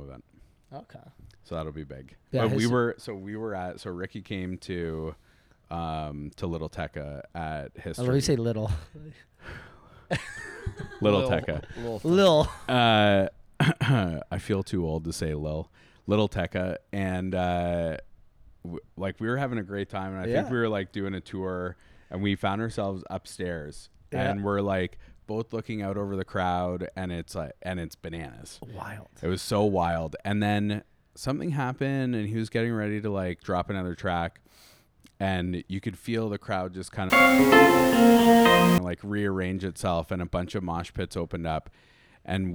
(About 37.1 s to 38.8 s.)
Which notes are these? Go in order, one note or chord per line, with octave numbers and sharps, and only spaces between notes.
C4 C#5 F5
C#3
F4 A4
C4
A#3
A#3
F3 C5 D#5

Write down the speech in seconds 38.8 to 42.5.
of like rearrange itself, and a bunch of mosh pits opened up and